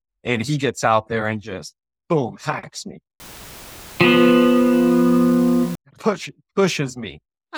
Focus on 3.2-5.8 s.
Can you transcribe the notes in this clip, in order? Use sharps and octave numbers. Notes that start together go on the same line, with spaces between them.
F3 B3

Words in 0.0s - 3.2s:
And he gets out there and just boom, hacks me,